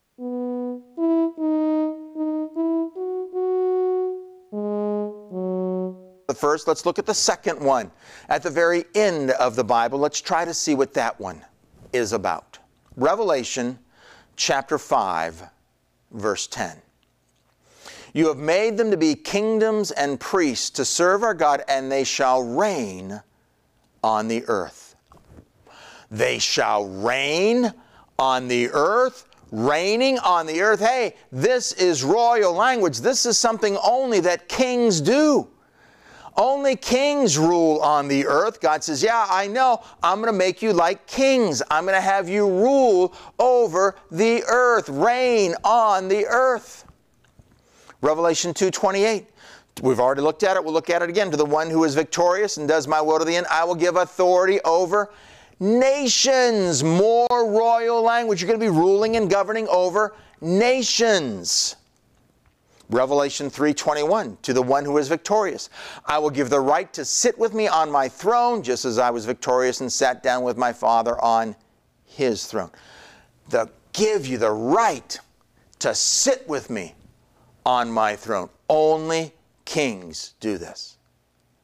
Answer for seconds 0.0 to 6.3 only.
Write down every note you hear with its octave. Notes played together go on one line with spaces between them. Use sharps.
B3
E4
D#4
D#4
E4
F#4
F#4
G#3
F#3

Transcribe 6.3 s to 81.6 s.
the first. Let's look at the second one. At the very end of the Bible, let's try to see what that one is about. Revelation chapter 5, verse 10. You have made them to be kingdoms and priests to serve our God, and they shall reign on the earth. They shall reign on the earth, reigning on the earth. Hey, this is royal language. This is something only that kings do. Only kings rule on the earth. God says, Yeah, I know. I'm going to make you like kings. I'm going to have you rule over the earth, reign on the earth. Revelation 2:28. We've already looked at it. We'll look at it again. To the one who is victorious and does my will to the end, I will give authority over nations. More royal language. You're going to be ruling and governing over nations. Revelation 3:21 to the one who is victorious I will give the right to sit with me on my throne just as I was victorious and sat down with my father on his throne. The give you the right to sit with me on my throne. Only kings do this.